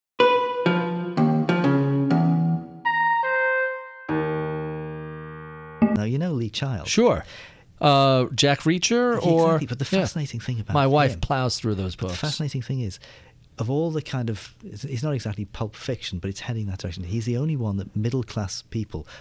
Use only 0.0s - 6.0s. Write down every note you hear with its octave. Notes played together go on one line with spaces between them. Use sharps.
B4
F3
D#2
F3
C#3
E2
A#5
C5
D#2
A3